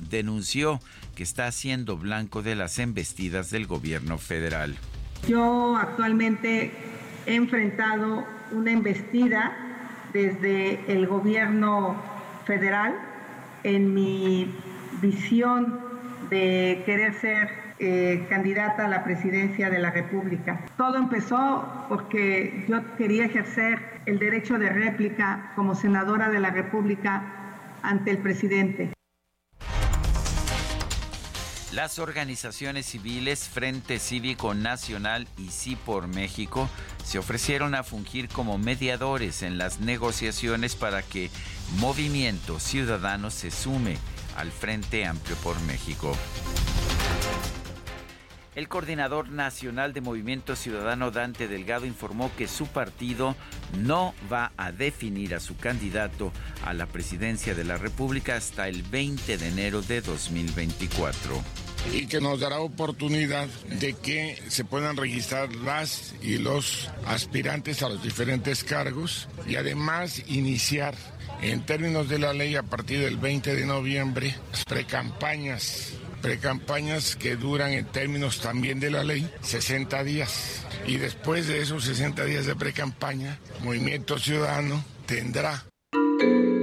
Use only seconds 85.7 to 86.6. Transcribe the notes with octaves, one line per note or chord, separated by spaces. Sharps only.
D4 E4 A#4 B5 F6
F#3 B3 G#4 A4 B4 C5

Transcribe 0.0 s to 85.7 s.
denunció que está siendo blanco de las embestidas del gobierno federal. Yo actualmente he enfrentado una embestida desde el gobierno federal en mi visión de querer ser eh, candidata a la presidencia de la República. Todo empezó porque yo quería ejercer el derecho de réplica como senadora de la República ante el presidente. Las organizaciones civiles Frente Cívico Nacional y Sí por México se ofrecieron a fungir como mediadores en las negociaciones para que Movimiento Ciudadano se sume al Frente Amplio por México. El coordinador nacional de Movimiento Ciudadano Dante Delgado informó que su partido no va a definir a su candidato a la presidencia de la República hasta el 20 de enero de 2024 y que nos dará oportunidad de que se puedan registrar las y los aspirantes a los diferentes cargos y además iniciar en términos de la ley a partir del 20 de noviembre las precampañas precampañas que duran en términos también de la ley 60 días. Y después de esos 60 días de precampaña, Movimiento Ciudadano tendrá